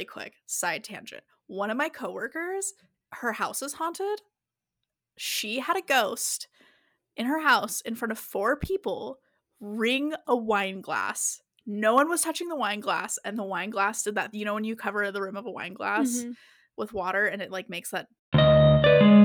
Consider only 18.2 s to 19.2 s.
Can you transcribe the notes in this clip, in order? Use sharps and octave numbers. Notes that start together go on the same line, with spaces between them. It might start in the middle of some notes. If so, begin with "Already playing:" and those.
D2 D#5
B4 D5
G#3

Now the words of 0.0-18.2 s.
quick, side tangent. One of my coworkers, her house is haunted. She had a ghost in her house in front of four people ring a wine glass. No one was touching the wine glass, and the wine glass did that. You know, when you cover the rim of a wine glass Mhm. with water and it like makes that